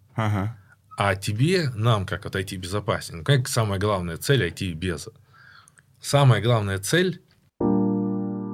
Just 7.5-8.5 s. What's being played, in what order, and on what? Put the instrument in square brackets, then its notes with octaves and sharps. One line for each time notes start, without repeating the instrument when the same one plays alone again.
[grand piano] A#2 G3 A#3 D4 G4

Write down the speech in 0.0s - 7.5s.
Ага. А тебе, нам, как от IT-безопасникам, как самая главная цель IT-беза? Самая главная цель–